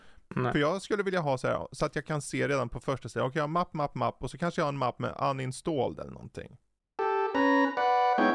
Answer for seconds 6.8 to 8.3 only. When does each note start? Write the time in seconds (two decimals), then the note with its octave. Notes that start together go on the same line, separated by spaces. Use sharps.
6.99 G4 A4
7.35 C#4 B4 A#5
7.77 B4 D5 F#5
8.18 G#3 B3 D#4 E4 C#5 G5